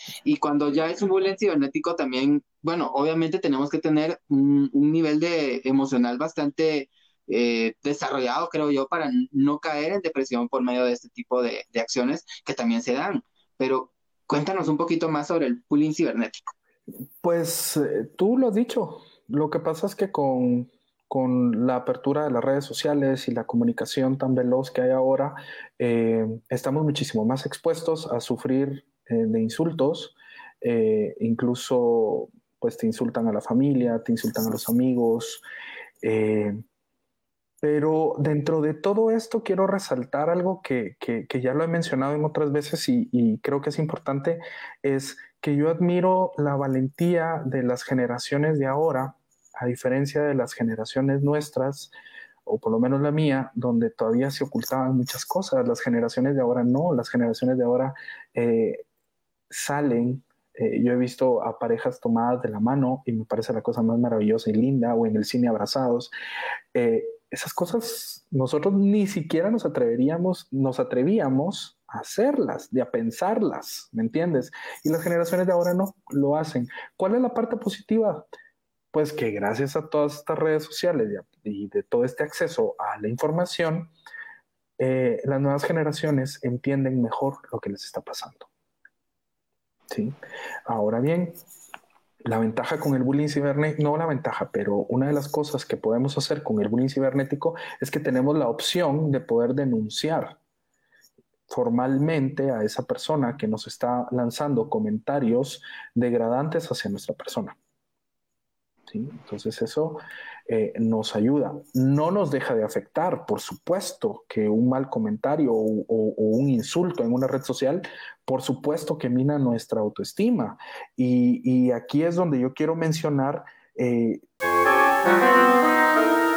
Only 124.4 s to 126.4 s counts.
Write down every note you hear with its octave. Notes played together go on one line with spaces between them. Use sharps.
F2 C5 G#5 C#6
C#4 G4 A4 G5 G#5
F3 G3 A3 D#4 F#4
B3 C4
D#4
E4 A4 A#4